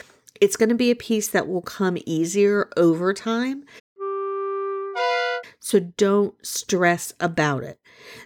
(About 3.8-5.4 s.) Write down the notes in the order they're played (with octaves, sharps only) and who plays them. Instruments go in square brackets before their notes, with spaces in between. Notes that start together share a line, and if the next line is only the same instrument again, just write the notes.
[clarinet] G4
[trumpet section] B4 F5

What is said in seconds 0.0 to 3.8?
it's going to be a piece that will come easier over time.